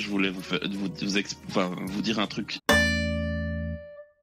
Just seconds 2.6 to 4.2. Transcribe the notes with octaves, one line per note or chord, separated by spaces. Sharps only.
E2 A3 C#4 D5